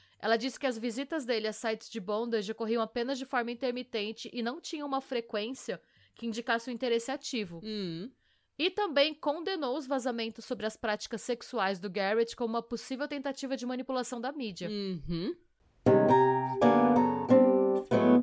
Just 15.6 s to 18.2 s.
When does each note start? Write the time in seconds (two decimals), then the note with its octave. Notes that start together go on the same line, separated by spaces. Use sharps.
15.86 C3 D#3 G3 G#3 C#4
16.08 C3 G5 G#5 A#5
16.61 F#2 D3 A#3 B3 D5 G#5
16.96 F#2 C#3 A4 A#5
17.29 G3 C4 D4 G4
17.91 A2 F#3 G#3 A3 B3